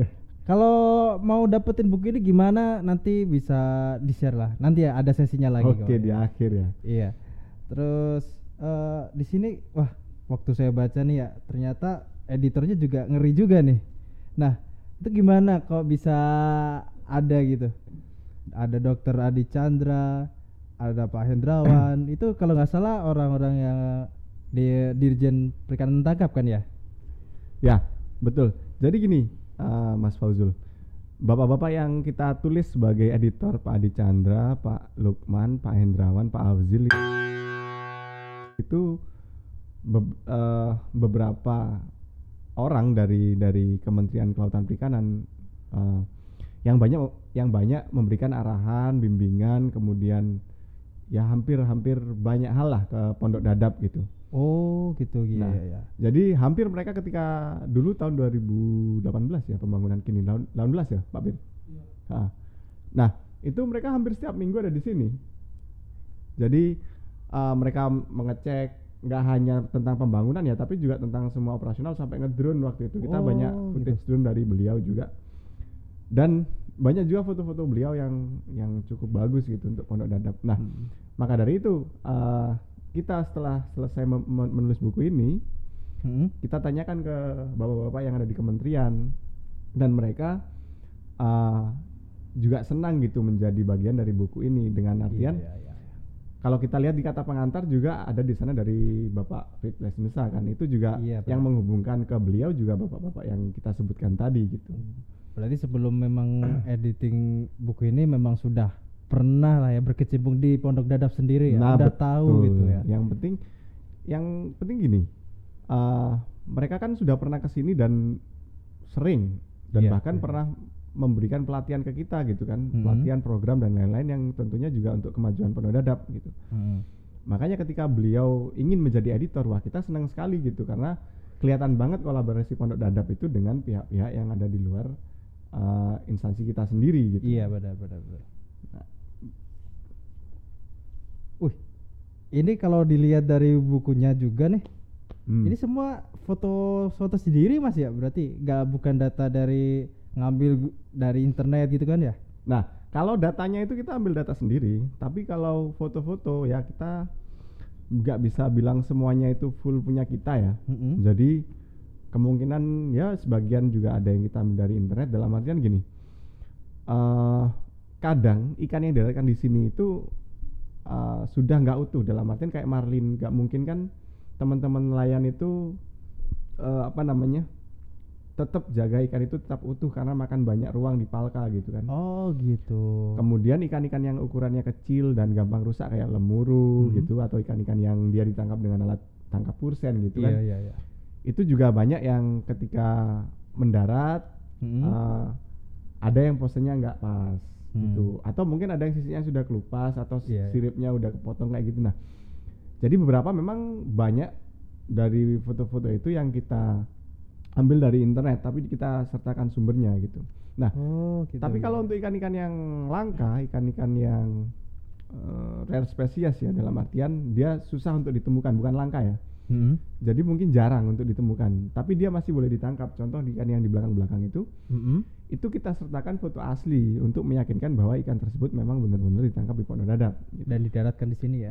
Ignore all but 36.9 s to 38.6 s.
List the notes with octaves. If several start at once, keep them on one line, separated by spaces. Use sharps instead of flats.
B2 G6